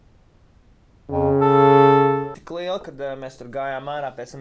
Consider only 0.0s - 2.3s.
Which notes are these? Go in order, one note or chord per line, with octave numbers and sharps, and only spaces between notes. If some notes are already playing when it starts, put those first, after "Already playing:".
F2 C#3
A4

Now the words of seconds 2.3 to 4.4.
tik liela, ka uh, mēs tur gājām ārā pēc tam